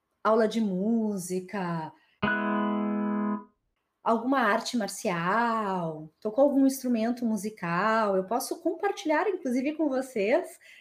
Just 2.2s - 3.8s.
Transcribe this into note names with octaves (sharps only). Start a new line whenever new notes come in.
G#3 B3 E4 F#6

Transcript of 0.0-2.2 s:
aula de música,